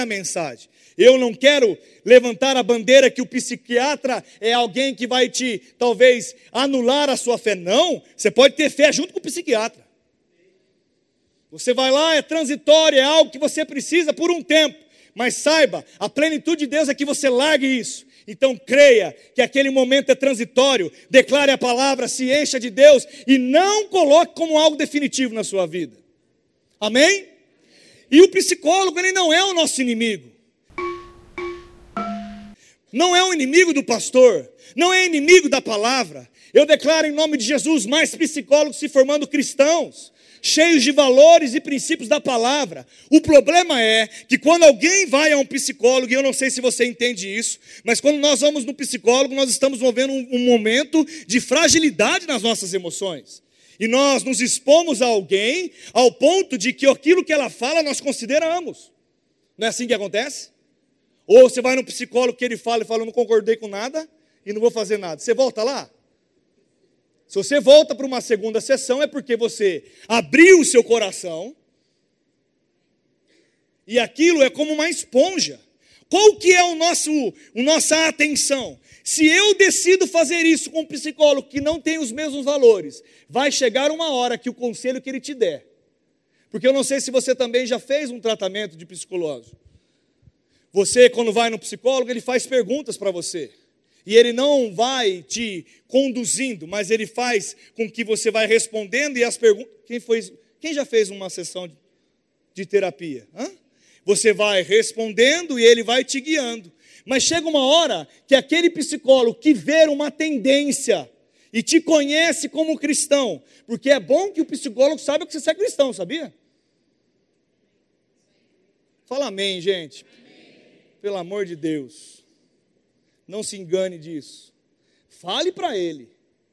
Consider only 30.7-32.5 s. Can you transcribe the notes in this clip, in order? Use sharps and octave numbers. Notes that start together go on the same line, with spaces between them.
F4
F4
G#3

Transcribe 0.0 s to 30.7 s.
a mensagem. Eu não quero levantar a bandeira que o psiquiatra é alguém que vai te, talvez, anular a sua fé. Não, você pode ter fé junto com o psiquiatra. Você vai lá, é transitório, é algo que você precisa por um tempo. Mas saiba, a plenitude de Deus é que você largue isso. Então creia que aquele momento é transitório, declare a palavra, se encha de Deus e não coloque como algo definitivo na sua vida. Amém? E o psicólogo, ele não é o nosso inimigo